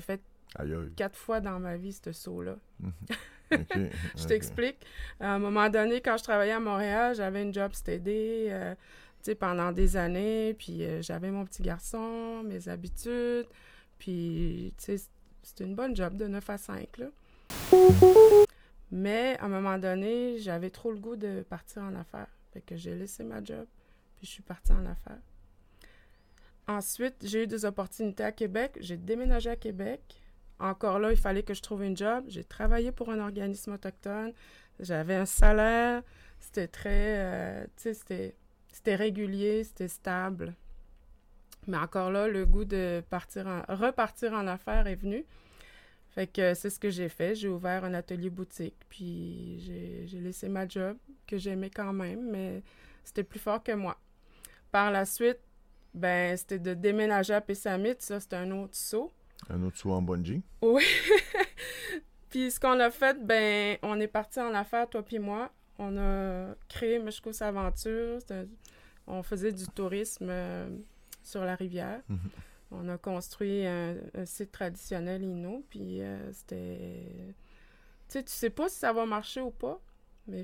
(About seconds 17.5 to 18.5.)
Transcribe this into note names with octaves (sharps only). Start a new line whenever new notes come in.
F#4
F#2
F#4
A4
G#4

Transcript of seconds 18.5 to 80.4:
Mais, à un moment donné, j'avais trop le goût de partir en affaires. Fait que j'ai laissé ma job, puis je suis partie en affaires. Ensuite, j'ai eu des opportunités à Québec. J'ai déménagé à Québec. Encore là, il fallait que je trouve une job. J'ai travaillé pour un organisme autochtone. J'avais un salaire. C'était très... euh, tu sais, c'était, c'était régulier, c'était stable. Mais encore là, le goût de partir en, repartir en affaires est venu. Fait que c'est ce que j'ai fait. J'ai ouvert un atelier boutique, puis j'ai, laissé ma job, que j'aimais quand même, mais c'était plus fort que moi. Par la suite, ben, c'était de déménager à Pessamit. Ça, c'était un autre saut. Un autre saut en bungee. Oui. puis ce qu'on a fait, ben, on est parti en affaires, toi puis moi. On a créé Meshkos Aventure. Un- On faisait du tourisme euh, sur la rivière. Mhm. On a construit un, un site traditionnel Inno, puis euh, c'était... Tu sais, tu sais pas si ça va marcher ou pas, mais